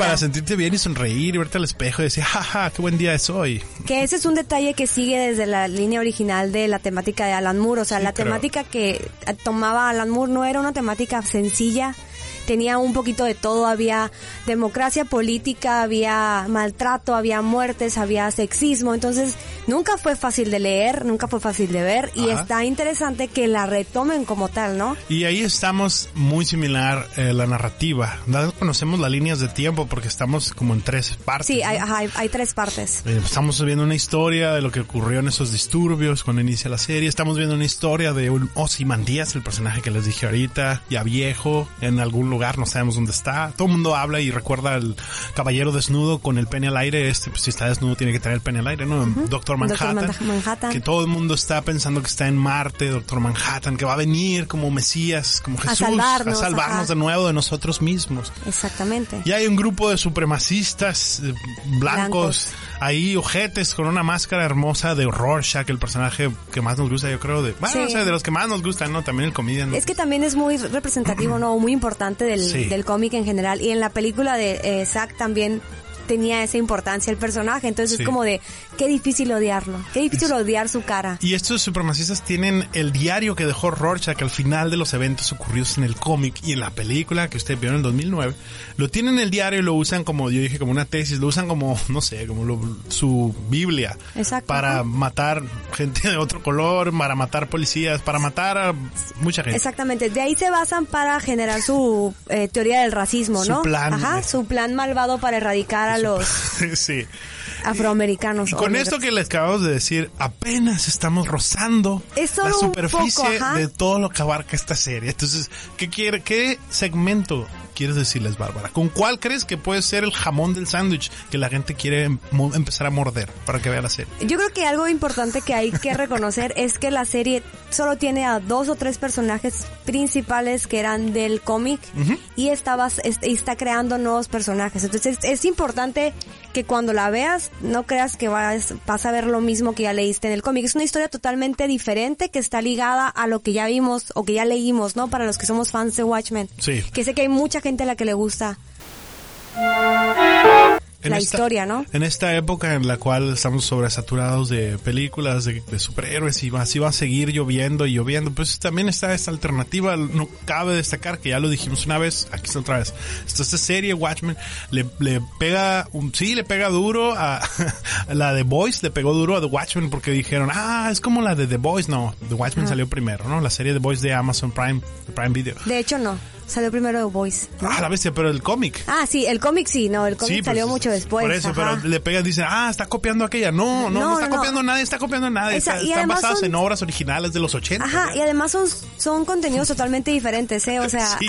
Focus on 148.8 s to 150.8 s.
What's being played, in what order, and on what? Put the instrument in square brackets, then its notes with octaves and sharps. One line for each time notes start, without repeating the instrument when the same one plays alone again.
[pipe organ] A3 F5
[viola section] E4 F#4 F5 [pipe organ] G#5 B5 A#6
[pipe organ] F4 C#5 D#6 [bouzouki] G4 G#5 [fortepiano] A4